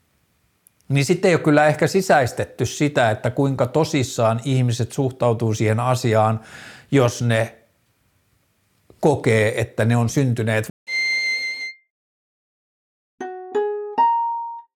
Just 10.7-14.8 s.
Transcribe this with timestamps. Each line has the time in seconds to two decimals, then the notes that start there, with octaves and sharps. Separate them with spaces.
10.89 C7
13.20 F#4
13.55 G#4
13.98 A#5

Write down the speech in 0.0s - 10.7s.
niin sitten ei ole kyllä ehkä sisäistetty sitä, että kuinka tosissaan ihmiset suhtautuu siihen asiaan, jos ne kokee, että ne on syntyneet